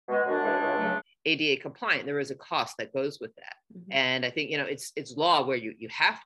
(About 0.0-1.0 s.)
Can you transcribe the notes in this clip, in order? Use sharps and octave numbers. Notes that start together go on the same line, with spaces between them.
B2 G#3
F#2 D4
C#3 E3 G#3
C#2
C#3 F#3 A3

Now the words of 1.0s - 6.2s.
ADA compliant, there is a cost that goes with that. Mm-hmm. And I think you know it's it's law where you you have